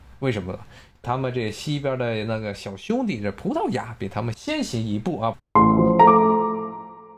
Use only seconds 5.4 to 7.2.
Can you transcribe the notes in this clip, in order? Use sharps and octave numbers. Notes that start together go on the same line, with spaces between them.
A1 C6
F3
A3 A#5
D6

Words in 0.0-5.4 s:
为什么呢？他们这西边的那个小兄弟，这葡萄牙比他们先行一步啊！